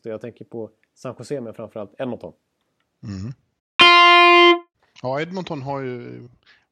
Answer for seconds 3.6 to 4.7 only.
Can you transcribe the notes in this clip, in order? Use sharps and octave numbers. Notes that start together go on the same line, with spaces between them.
F4